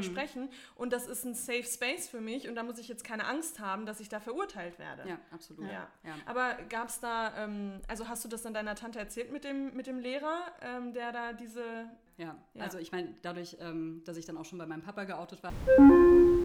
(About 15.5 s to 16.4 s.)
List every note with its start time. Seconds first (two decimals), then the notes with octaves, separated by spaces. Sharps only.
15.67 C5
15.78 C#4
15.89 F4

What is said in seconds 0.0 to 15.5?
sprechen und das ist ein Safe Space für mich und da muss ich jetzt keine Angst haben, dass ich da verurteilt werde. Ja, absolut. Ja. ja. Aber gab es da, ähm, also hast du das dann deiner Tante erzählt mit dem, mit dem Lehrer, ähm, der da diese ja, ja. also ich meine, dadurch, ähm, dass ich dann auch schon bei meinem Papa geoutet war,